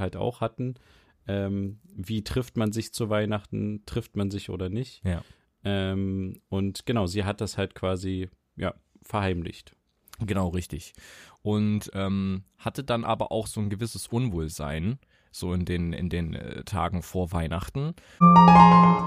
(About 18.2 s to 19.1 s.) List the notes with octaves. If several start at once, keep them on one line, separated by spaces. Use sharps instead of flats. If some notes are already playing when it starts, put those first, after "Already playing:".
Already playing: F3 D6
A#5
G#5
C6
A#5
C6
C6